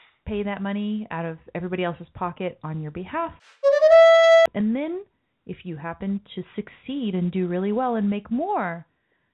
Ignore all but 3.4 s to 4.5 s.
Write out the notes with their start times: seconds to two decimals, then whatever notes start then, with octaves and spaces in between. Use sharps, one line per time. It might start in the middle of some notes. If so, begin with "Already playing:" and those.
3.63 C#5
3.71 D5
3.81 D#5
3.89 E5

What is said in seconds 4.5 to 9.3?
And then if you happen to succeed and do really well and make more